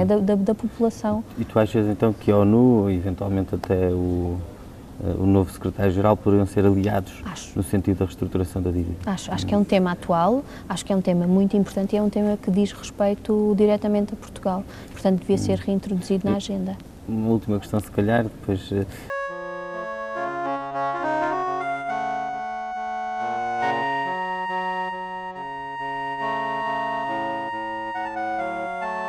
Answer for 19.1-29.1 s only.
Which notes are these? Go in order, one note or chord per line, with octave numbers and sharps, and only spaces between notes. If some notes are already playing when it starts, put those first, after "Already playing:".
Already playing: C#5
F3
A3
C#3 F4
C#4
C#3
C#4
F4
C#3 D#4
F4
F#4
C#3
F5
A3 F#5
A3
A3
A#2
C#3 A#5
F#3
F#3
F#3
C#3 A#5
C#3
A3
C#3
A2
A2
A2 F#5
A5
F#5
F#3 F5
A3 A5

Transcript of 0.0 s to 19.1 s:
Da, da, da população. E tu achas então que a ONU, eventualmente até o, eh, o novo secretário-geral poderiam ser aliados acho. no sentido da reestruturação da dívida? Acho, acho que é um tema atual, acho que é um tema muito importante e é um tema que diz respeito diretamente a Portugal, portanto devia ser reintroduzido na agenda. Uma última questão, se calhar, depois eh,